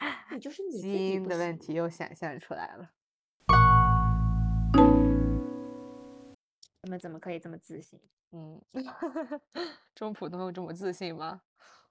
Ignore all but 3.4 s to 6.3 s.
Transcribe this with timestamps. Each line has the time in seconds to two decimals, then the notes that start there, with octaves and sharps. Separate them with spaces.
3.49 A1 A#2 F#5 C#6
4.74 B3 C#4 D#4 A5